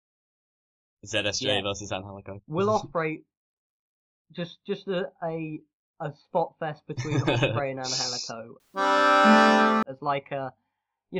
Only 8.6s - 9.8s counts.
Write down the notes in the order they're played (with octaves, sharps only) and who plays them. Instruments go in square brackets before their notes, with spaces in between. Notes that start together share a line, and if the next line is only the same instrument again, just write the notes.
[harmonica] G3 C4 D4
[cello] A3